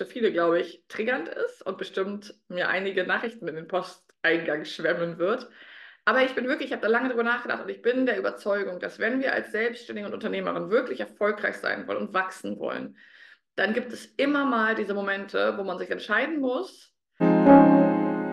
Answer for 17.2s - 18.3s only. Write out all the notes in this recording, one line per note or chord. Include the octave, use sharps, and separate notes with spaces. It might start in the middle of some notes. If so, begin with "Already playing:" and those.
Already playing: F3 G#3 C4 D#4 G#4
F3 G#3 C4 C#4 D#4 G#4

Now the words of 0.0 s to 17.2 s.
für viele, glaube ich, triggernd ist und bestimmt mir einige Nachrichten in den Posteingang schwemmen wird. Aber ich bin wirklich, ich habe da lange drüber nachgedacht und ich bin der Überzeugung, dass wenn wir als Selbstständige und Unternehmerin wirklich erfolgreich sein wollen und wachsen wollen, dann gibt es immer mal diese Momente, wo man sich entscheiden muss,